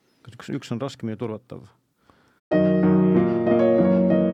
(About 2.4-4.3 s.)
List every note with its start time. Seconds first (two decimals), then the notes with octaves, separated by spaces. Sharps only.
2.51 F#2 D#3 F#3 D#5
2.83 F#2 D#3 F#3
3.15 A#2 A#3
3.46 A#2 A#3 D#5
3.59 C#5
3.78 F#2 E3 A#3
3.84 C#5
4.10 E3 A#3 D#5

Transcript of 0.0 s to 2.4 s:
kas üks, üks on raskemini turvatav?